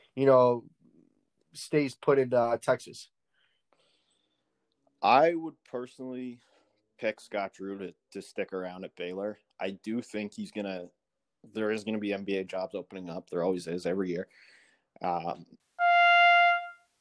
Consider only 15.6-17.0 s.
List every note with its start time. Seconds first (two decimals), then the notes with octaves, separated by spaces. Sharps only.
15.81 F5